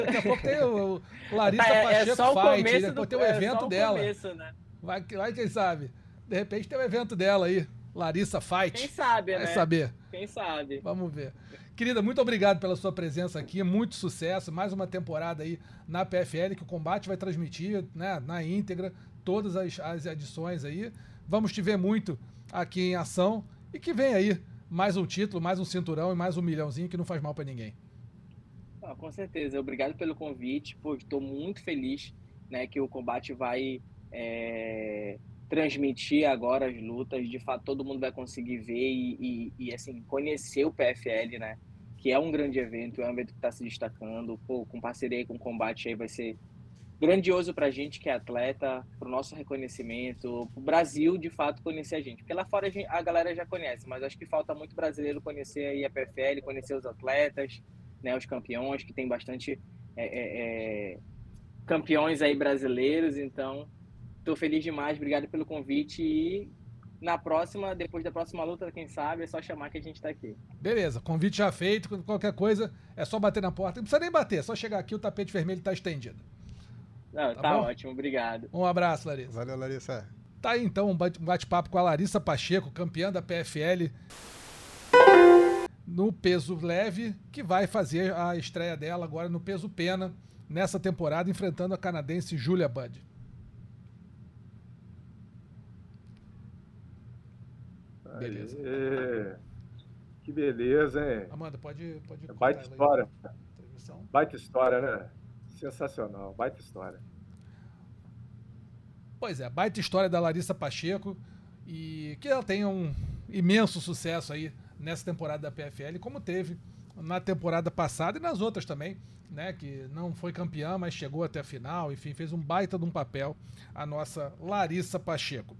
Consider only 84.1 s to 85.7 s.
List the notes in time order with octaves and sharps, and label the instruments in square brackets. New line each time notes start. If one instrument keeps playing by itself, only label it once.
[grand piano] B4
C5
G4
F4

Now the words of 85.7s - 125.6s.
no peso leve, que vai fazer a estreia dela agora no peso pena nessa temporada, enfrentando a canadense Julia Budd. Beleza. Aê. Que beleza, hein? Amanda, pode. pode Baita história. Baita história, né? Sensacional, baita história. Pois é, baita história da Larissa Pacheco e que ela tenha um imenso sucesso aí nessa temporada da PFL, como teve na temporada passada e nas outras também, né? Que não foi campeã, mas chegou até a final, enfim, fez um baita de um papel a nossa Larissa Pacheco.